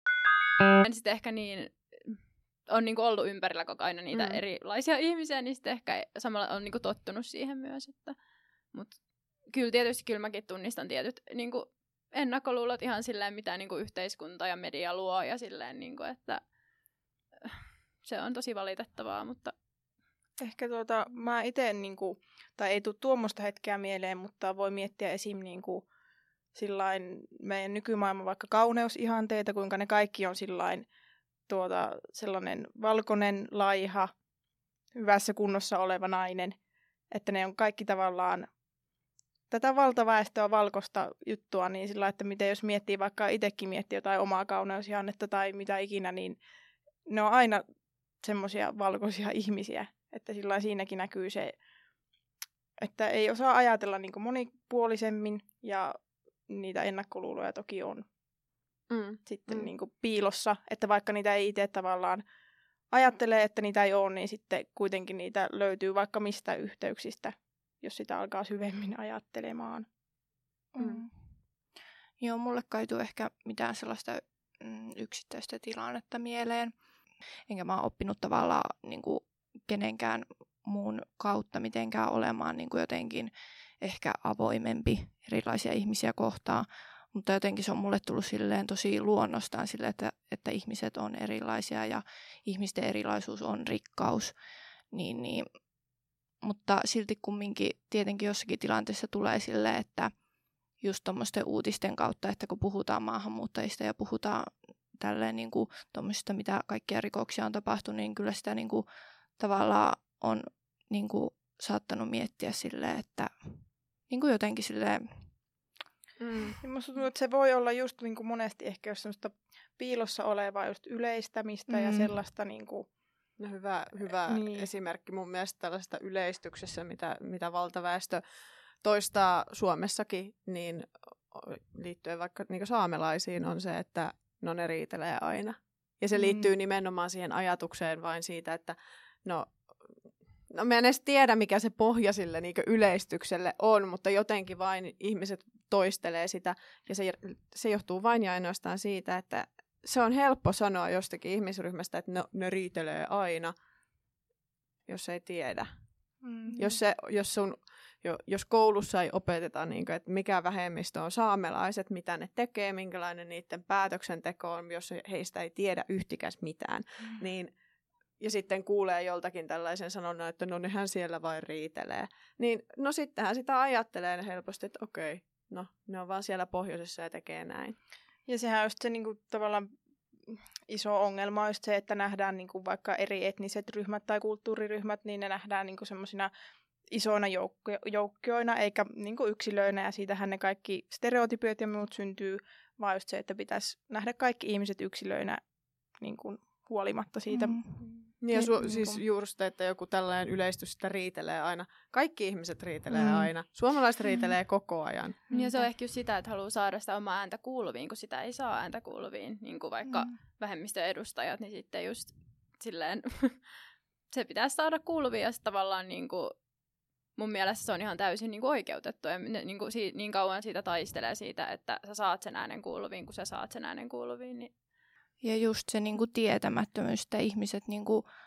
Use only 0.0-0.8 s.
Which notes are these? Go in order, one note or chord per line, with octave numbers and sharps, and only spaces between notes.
F#6 C7
D#6 G6 G#6
C#7
G3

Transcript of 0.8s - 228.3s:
en sitten ehkä niin on niinku ollut ympärillä koko aina niitä mm. erilaisia ihmisiä, niin sitten ehkä samalla on niinku tottunut siihen myös. Että, mutta kyllä tietysti kyllä mäkin tunnistan tietyt niinku, ennakkoluulot ihan silleen, mitä niinku, yhteiskunta ja media luo ja silleen, niinku, että se on tosi valitettavaa, mutta Ehkä tuota, mä itse, niinku, tai ei tule tuommoista hetkeä mieleen, mutta voi miettiä esim. Niinku, sillain meidän nykymaailman vaikka kauneusihanteita, kuinka ne kaikki on sillain tuota, sellainen valkoinen, laiha, hyvässä kunnossa oleva nainen. Että ne on kaikki tavallaan tätä valtaväestöä valkoista juttua, niin sillä että miten jos miettii vaikka itsekin miettii jotain omaa kauneusihannetta tai mitä ikinä, niin ne on aina semmoisia valkoisia ihmisiä. Että sillä siinäkin näkyy se, että ei osaa ajatella niin monipuolisemmin ja niitä ennakkoluuloja toki on mm. sitten mm. Niin kuin piilossa, että vaikka niitä ei itse tavallaan ajattele, että niitä ei ole, niin sitten kuitenkin niitä löytyy vaikka mistä yhteyksistä, jos sitä alkaa syvemmin ajattelemaan. Mm. Mm. Joo, mulle kaituu ehkä mitään sellaista mm, yksittäistä tilannetta mieleen. Enkä mä oon oppinut tavallaan niin kuin kenenkään muun kautta mitenkään olemaan niin kuin jotenkin ehkä avoimempi erilaisia ihmisiä kohtaan. Mutta jotenkin se on mulle tullut silleen tosi luonnostaan sille, että, että ihmiset on erilaisia ja ihmisten erilaisuus on rikkaus. Niin, niin. Mutta silti kumminkin tietenkin jossakin tilanteessa tulee silleen, että just tuommoisten uutisten kautta, että kun puhutaan maahanmuuttajista ja puhutaan tälleen niin kuin mitä kaikkia rikoksia on tapahtunut, niin kyllä sitä niin kuin, tavallaan on niin kuin, saattanut miettiä silleen, että niin kuin jotenkin silleen... Mm. Niin musta tuntuu, että se voi olla just niin kuin monesti ehkä jos semmoista piilossa olevaa just yleistämistä mm. ja sellaista niin kuin... No hyvä, hyvä niin. esimerkki mun mielestä tällaista yleistyksessä, mitä, mitä valtaväestö toistaa Suomessakin, niin liittyen vaikka niin saamelaisiin on se, että no ne riitelee aina. Ja se mm. liittyy nimenomaan siihen ajatukseen vain siitä, että no no mä en edes tiedä, mikä se pohja sille niin yleistykselle on, mutta jotenkin vain ihmiset toistelee sitä, ja se, se johtuu vain ja ainoastaan siitä, että se on helppo sanoa jostakin ihmisryhmästä, että no, ne riitelee aina, jos ei tiedä. Mm-hmm. Jos, se, jos, sun, jo, jos koulussa ei opeteta, niin kuin, että mikä vähemmistö on saamelaiset, mitä ne tekee, minkälainen niiden päätöksenteko on, jos heistä ei tiedä yhtikäs mitään, mm-hmm. niin ja sitten kuulee joltakin tällaisen sanonnan, että no nehän siellä vain riitelee. Niin no sittenhän sitä ajattelee helposti, että okei, no ne on vaan siellä pohjoisessa ja tekee näin. Ja sehän on just se niin kuin, tavallaan iso ongelma on just se, että nähdään niin kuin vaikka eri etniset ryhmät tai kulttuuriryhmät, niin ne nähdään niin semmoisina isoina joukko- joukkioina eikä niin kuin yksilöinä ja siitähän ne kaikki stereotypiot ja muut syntyy, vaan just se, että pitäisi nähdä kaikki ihmiset yksilöinä niin kuin huolimatta siitä mm. Niin ja su- niin, siis juuri sitä, että joku tällainen yleistys sitä riitelee aina. Kaikki ihmiset riitelee mm. aina. Suomalaiset mm. riitelee koko ajan. Mm. Ja se on ehkä just sitä, että haluaa saada sitä omaa ääntä kuuluviin, kun sitä ei saa ääntä kuuluviin. Niin kuin vaikka mm. vähemmistöedustajat, niin sitten just silleen se pitäisi saada kuuluviin ja tavallaan niin kuin, mun mielestä se on ihan täysin niin kuin oikeutettu. Ja niin, kuin, niin kauan siitä taistelee siitä, että sä saat sen äänen kuuluviin, kun sä saat sen äänen kuuluviin, niin ja just se niin kuin tietämättömyys, että ihmiset niin kuin,